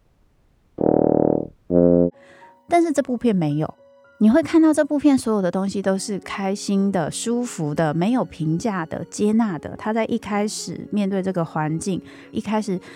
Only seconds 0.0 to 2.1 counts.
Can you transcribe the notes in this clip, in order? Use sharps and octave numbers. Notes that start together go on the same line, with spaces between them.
D#1
F2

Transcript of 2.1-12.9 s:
但是这部片没有，你会看到这部片所有的东西都是开心的、舒服的、没有评价的、接纳的。他在一开始面对这个环境，一开始